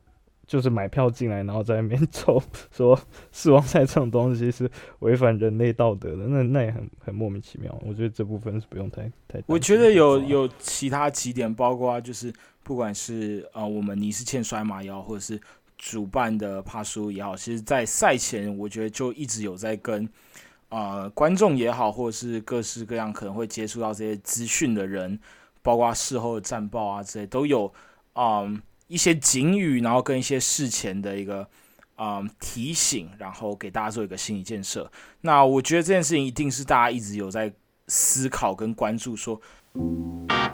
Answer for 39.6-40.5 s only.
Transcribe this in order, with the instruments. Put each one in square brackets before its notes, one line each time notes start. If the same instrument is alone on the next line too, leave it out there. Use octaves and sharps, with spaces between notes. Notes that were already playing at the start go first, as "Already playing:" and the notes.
[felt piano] E2 C4
[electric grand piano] C#2 B2 [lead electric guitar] G#3 G4 [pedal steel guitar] A#4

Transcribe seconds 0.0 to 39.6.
就是买票进来，然后在那边 抽，说死亡赛这种东西是违反人类道德的，那那也很很莫名其妙。我觉得这部分是不用太太。我觉得有有其他几点，包括就是不管是呃我们尼斯欠摔马也好，或者是主办的帕苏也好，其实在赛前我觉得就一直有在跟呃观众也好，或者是各式各样可能会接触到这些资讯的人，包括事后的战报啊之类，都有嗯一些警语，然后跟一些事前的一个。嗯，提醒，然后给大家做一个心理建设。那我觉得这件事情一定是大家一直有在思考跟关注，说